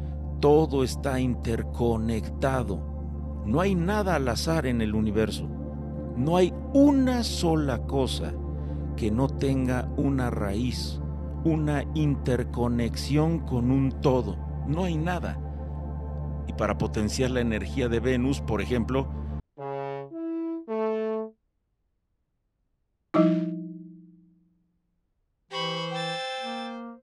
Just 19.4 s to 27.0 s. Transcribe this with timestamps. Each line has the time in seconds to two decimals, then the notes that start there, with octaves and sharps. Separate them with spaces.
19.59 C#3
20.12 E4
20.69 A3
23.14 F3 G3 D#4 E4
25.51 E3 G4 C5 B5 C#6
25.92 G5 E6 A6
26.40 A#3